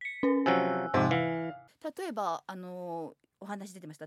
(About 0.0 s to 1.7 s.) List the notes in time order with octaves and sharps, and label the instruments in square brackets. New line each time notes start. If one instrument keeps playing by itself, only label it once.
[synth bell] B6 C#7
C#4 B4
[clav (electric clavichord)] C3 F3 F#3 [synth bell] G#5 E6 F#6
[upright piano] F2 G#2 C3
[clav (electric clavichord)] E3 [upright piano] F5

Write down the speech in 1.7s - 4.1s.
い、例えばあのお話出てました。